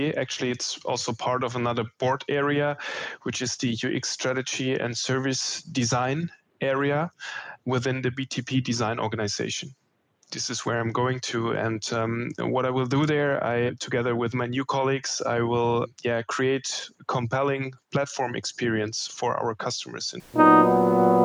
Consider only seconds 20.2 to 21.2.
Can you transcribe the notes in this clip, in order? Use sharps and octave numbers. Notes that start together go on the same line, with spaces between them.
A#2 F#3 B3 D#4